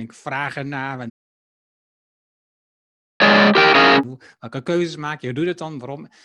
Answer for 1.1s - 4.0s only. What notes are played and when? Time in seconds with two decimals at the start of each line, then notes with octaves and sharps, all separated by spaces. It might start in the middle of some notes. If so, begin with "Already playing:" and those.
3.22 G#3 G#4 C#5 D5
3.55 G4 A#4 G5
3.75 C#4 G#4 A#4 C#5 F5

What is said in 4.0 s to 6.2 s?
hoe, welke keuzes maak je, hoe doe je het dan, waarom?